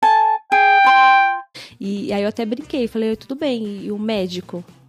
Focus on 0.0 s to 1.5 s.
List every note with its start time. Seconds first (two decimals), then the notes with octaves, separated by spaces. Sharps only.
0.03 A4 G#5 A5
0.52 G#4 G5
0.84 F4 C6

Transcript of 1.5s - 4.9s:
E aí eu até brinquei, falei, tudo bem, e o médico?